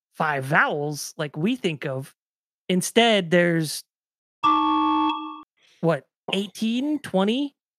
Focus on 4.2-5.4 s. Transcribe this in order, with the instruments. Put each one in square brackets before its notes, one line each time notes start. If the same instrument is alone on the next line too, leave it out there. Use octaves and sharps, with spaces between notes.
[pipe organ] D#4 A5 C#6 [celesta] D6